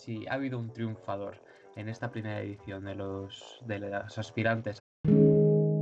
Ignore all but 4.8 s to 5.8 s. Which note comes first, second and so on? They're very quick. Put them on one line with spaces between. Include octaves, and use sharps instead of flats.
D#3 G#3 C#4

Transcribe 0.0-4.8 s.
si ha habido un triunfador en esta primera edición de los de los aspirantes